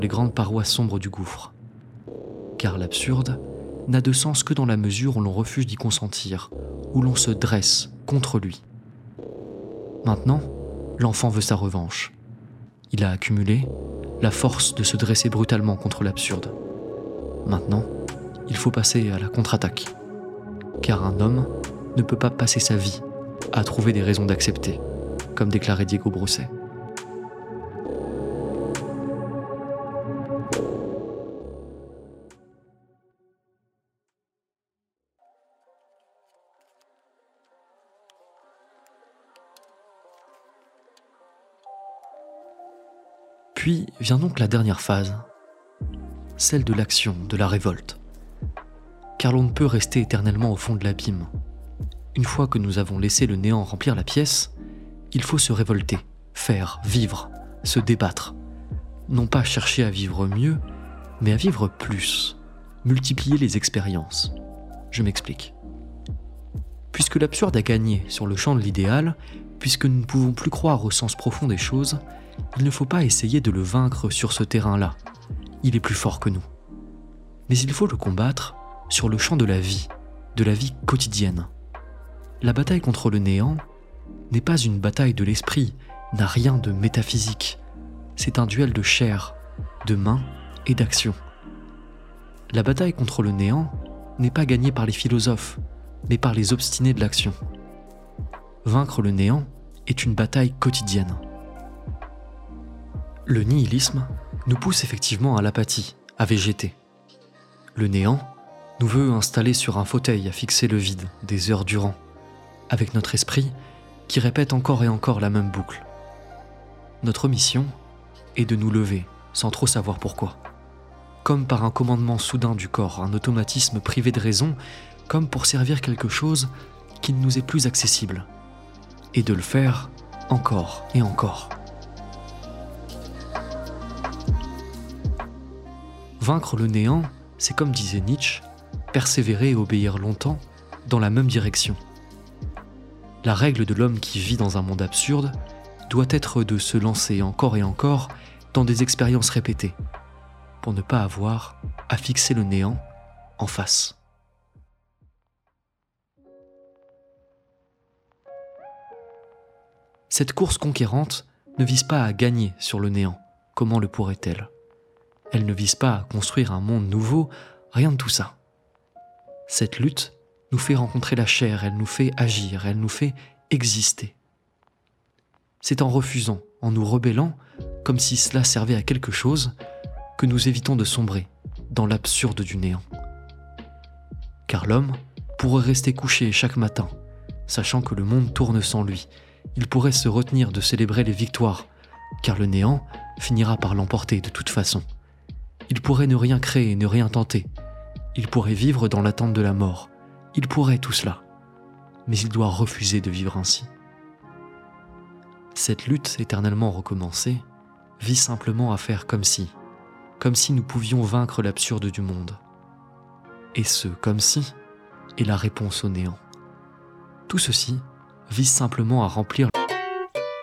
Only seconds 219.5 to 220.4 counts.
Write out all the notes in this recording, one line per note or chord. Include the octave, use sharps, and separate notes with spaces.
C4 F4 A#4 D5
F#4 G4 F#5
B4 D5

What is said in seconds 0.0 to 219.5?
les grandes parois sombres du gouffre. Car l'absurde n'a de sens que dans la mesure où l'on refuse d'y consentir, où l'on se dresse contre lui. Maintenant, l'enfant veut sa revanche. Il a accumulé la force de se dresser brutalement contre l'absurde. Maintenant, il faut passer à la contre-attaque. Car un homme ne peut pas passer sa vie à trouver des raisons d'accepter, comme déclarait Diego Brosset. Puis vient donc la dernière phase, celle de l'action, de la révolte. Car l'on ne peut rester éternellement au fond de l'abîme. Une fois que nous avons laissé le néant remplir la pièce, il faut se révolter, faire, vivre, se débattre. Non pas chercher à vivre mieux, mais à vivre plus, multiplier les expériences. Je m'explique. Puisque l'absurde a gagné sur le champ de l'idéal, puisque nous ne pouvons plus croire au sens profond des choses, il ne faut pas essayer de le vaincre sur ce terrain-là. Il est plus fort que nous. Mais il faut le combattre sur le champ de la vie, de la vie quotidienne. La bataille contre le néant n'est pas une bataille de l'esprit, n'a rien de métaphysique. C'est un duel de chair, de main et d'action. La bataille contre le néant n'est pas gagnée par les philosophes, mais par les obstinés de l'action. Vaincre le néant est une bataille quotidienne. Le nihilisme nous pousse effectivement à l'apathie, à végéter. Le néant nous veut installer sur un fauteuil à fixer le vide des heures durant, avec notre esprit qui répète encore et encore la même boucle. Notre mission est de nous lever sans trop savoir pourquoi. Comme par un commandement soudain du corps, un automatisme privé de raison, comme pour servir quelque chose qui ne nous est plus accessible. Et de le faire encore et encore. Vaincre le néant, c'est comme disait Nietzsche, persévérer et obéir longtemps dans la même direction. La règle de l'homme qui vit dans un monde absurde doit être de se lancer encore et encore dans des expériences répétées, pour ne pas avoir à fixer le néant en face. Cette course conquérante ne vise pas à gagner sur le néant, comment le pourrait-elle? Elle ne vise pas à construire un monde nouveau, rien de tout ça. Cette lutte nous fait rencontrer la chair, elle nous fait agir, elle nous fait exister. C'est en refusant, en nous rebellant, comme si cela servait à quelque chose, que nous évitons de sombrer dans l'absurde du néant. Car l'homme pourrait rester couché chaque matin, sachant que le monde tourne sans lui. Il pourrait se retenir de célébrer les victoires, car le néant finira par l'emporter de toute façon. Il pourrait ne rien créer, ne rien tenter. Il pourrait vivre dans l'attente de la mort. Il pourrait tout cela. Mais il doit refuser de vivre ainsi. Cette lutte éternellement recommencée vise simplement à faire comme si, comme si nous pouvions vaincre l'absurde du monde. Et ce comme si est la réponse au néant. Tout ceci vise simplement à remplir